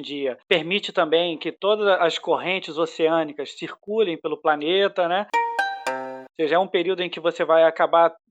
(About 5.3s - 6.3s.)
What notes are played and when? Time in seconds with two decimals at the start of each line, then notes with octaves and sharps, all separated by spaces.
5.34 A#4
5.59 G5
5.87 C3